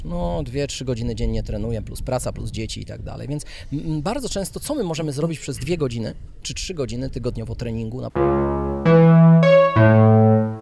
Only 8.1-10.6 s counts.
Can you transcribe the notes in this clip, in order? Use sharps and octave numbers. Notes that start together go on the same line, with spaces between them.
C#2
E3
C#5
A2